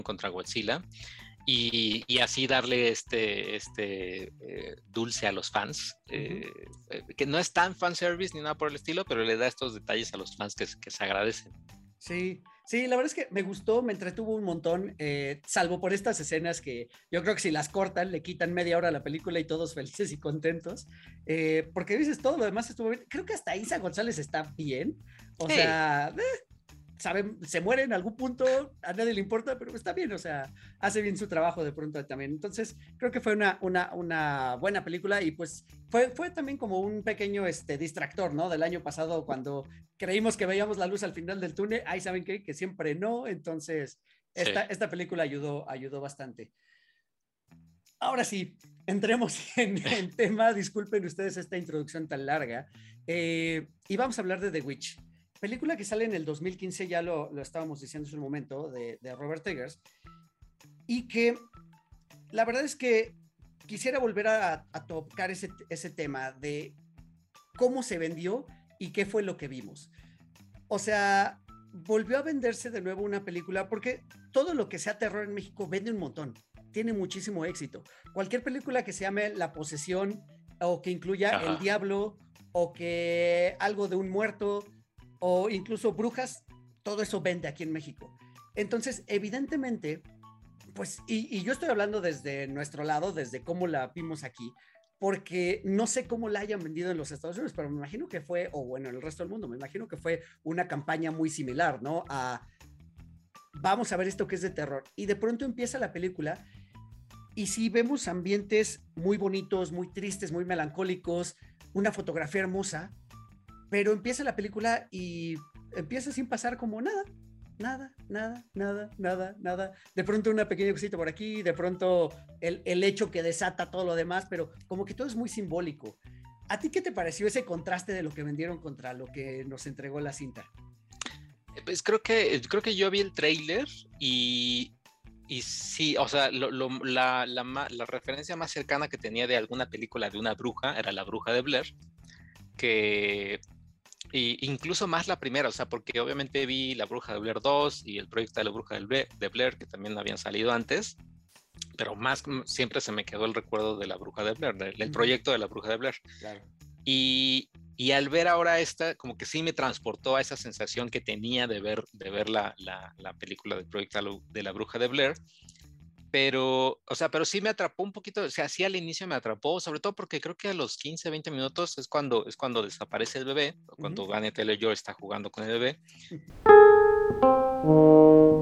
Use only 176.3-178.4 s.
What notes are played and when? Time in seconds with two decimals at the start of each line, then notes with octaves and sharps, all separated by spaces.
176.46 G#4 A4
177.23 C4
177.65 D#3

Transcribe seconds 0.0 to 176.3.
contra Godzilla y, y así darle este, este eh, dulce a los fans, eh, eh, que no es tan fanservice ni nada por el estilo, pero le da estos detalles a los fans que, que se agradecen. Sí, Sí, la verdad es que me gustó, me entretuvo un montón, eh, salvo por estas escenas que yo creo que si las cortan, le quitan media hora a la película y todos felices y contentos. Porque dices, todo lo demás estuvo bien. Creo que hasta Isa González está bien. O sea, eh, sabe, se muere en algún punto, a nadie le importa, pero está bien, o sea, hace bien su trabajo de pronto también. Entonces, creo que fue una, una, una buena película y pues fue, fue también como un pequeño este, distractor, ¿no? Del año pasado cuando creímos que veíamos la luz al final del túnel, ahí saben que, que siempre no, entonces esta, esta película ayudó, ayudó bastante. Ahora sí, entremos en el tema. Disculpen ustedes esta introducción tan larga. Eh, y vamos a hablar de The Witch película que sale en el 2015, ya lo, lo estábamos diciendo en un momento, de, de Robert Eggers, y que la verdad es que quisiera volver a, a tocar ese, ese tema de cómo se vendió y qué fue lo que vimos. O sea, volvió a venderse de nuevo una película porque todo lo que sea terror en México vende un montón, tiene muchísimo éxito. Cualquier película que se llame La posesión o que incluya Ajá. el diablo o que algo de un muerto o incluso brujas, todo eso vende aquí en México. Entonces, evidentemente, pues, y, yo estoy hablando desde nuestro lado, desde cómo la vimos aquí, porque no sé cómo la hayan vendido en los Estados Unidos, pero me imagino que fue, o bueno, en el resto del mundo, me imagino que fue una campaña muy similar, ¿no? A, vamos a ver esto que es de terror. Y de pronto empieza la película y sí vemos ambientes muy bonitos, muy tristes, muy melancólicos, una fotografía hermosa, pero empieza la película y empieza sin pasar como nada, nada, nada, nada, nada, nada. De pronto una pequeña cosita por aquí, de pronto el, el, hecho que desata todo lo demás, pero como que todo es muy simbólico. ¿A ti qué te pareció ese contraste de lo que vendieron contra lo que nos entregó la cinta? Pues creo que, creo que yo vi el trailer y, y sí, o sea, lo, lo, la, la, la referencia más cercana que tenía de alguna película de una bruja era la bruja de Blair, que y incluso más la primera, o sea, porque obviamente vi La Bruja de Blair 2 y el proyecto de La Bruja de Blair, que también habían salido antes, pero más siempre se me quedó el recuerdo de La Bruja de Blair, del proyecto de La Bruja de Blair. Claro. Y, y, al ver ahora esta, como que sí me transportó a esa sensación que tenía de ver, de ver la, la, la película del proyecto de La Bruja de Blair, pero, o sea, pero sí me atrapó un poquito, o sea, sí al inicio me atrapó, sobre todo porque creo que a los 15, 20 minutos es cuando, es cuando desaparece el bebé, cuando uh -huh. Annette Taylor está jugando con el bebé,